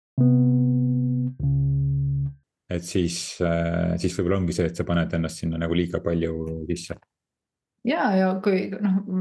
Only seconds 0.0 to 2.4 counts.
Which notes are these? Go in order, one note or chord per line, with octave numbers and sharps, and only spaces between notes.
C3 B3
C#2 C#3